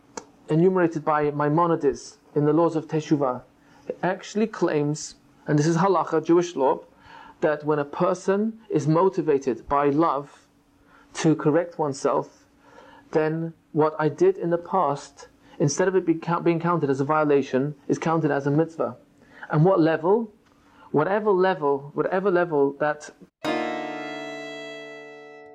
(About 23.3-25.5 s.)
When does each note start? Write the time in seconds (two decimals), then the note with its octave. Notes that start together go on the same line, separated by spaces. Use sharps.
23.44 D3 A#3 D#4 F4 E5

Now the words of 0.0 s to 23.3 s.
enumerated by Maimonides in the laws of Teshuvah. It actually claims, and this is halacha, Jewish law, that when a person is motivated by love to correct oneself, then what I did in the past, instead of it being counted as a violation, is counted as a mitzvah. And what level? Whatever level, whatever level that